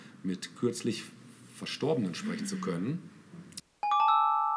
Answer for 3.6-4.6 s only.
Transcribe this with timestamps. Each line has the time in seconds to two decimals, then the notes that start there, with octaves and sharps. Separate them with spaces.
3.83 G#5
3.91 D6
4.00 A5
4.08 E6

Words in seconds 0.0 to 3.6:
mit kürzlich Verstorbenen sprechen zu können.